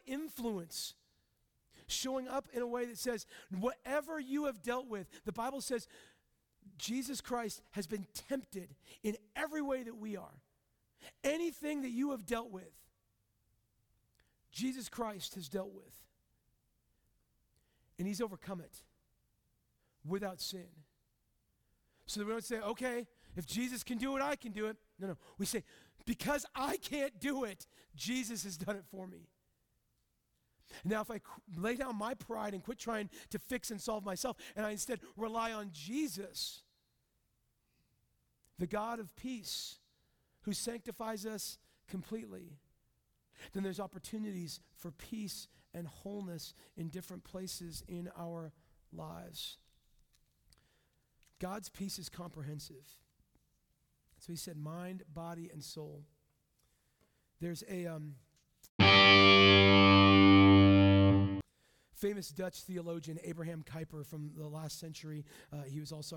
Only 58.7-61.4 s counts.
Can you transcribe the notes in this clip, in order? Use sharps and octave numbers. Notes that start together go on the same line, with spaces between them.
G2 G4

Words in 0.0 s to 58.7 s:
influence. Showing up in a way that says, whatever you have dealt with, the Bible says, Jesus Christ has been tempted in every way that we are. Anything that you have dealt with, Jesus Christ has dealt with. And he's overcome it without sin. So that we don't say, okay, if Jesus can do it, I can do it. No, no. We say, because I can't do it, Jesus has done it for me. Now, if I lay down my pride and quit trying to fix and solve myself, and I instead rely on Jesus, the God of peace, who sanctifies us completely, then there's opportunities for peace and wholeness in different places in our lives. God's peace is comprehensive. So he said mind, body, and soul. There's a, um,